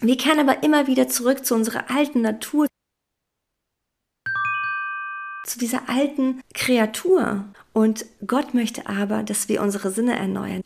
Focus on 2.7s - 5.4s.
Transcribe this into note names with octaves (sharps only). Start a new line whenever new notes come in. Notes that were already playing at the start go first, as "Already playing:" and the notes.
G6
D6
D#7
F#7
G6